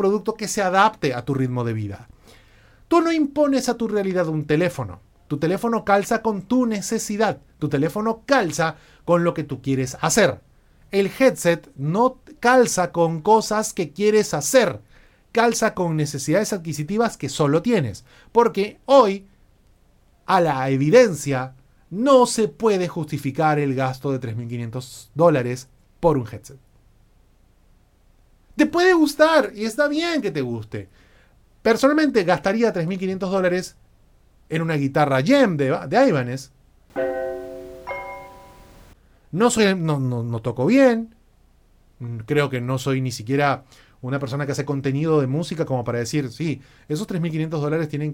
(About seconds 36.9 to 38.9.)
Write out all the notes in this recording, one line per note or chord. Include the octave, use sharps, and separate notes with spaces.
C#4 F#4 C5 E5
C#5 G5 B5